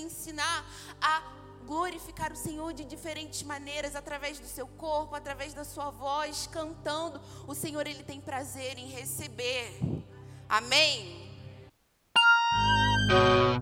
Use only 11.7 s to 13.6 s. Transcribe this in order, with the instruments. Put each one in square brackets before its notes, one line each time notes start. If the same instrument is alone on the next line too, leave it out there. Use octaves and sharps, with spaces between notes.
[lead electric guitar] A#5 [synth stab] F6
[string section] G#1 G6
[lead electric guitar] B2 [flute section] F#4 C#5 D#6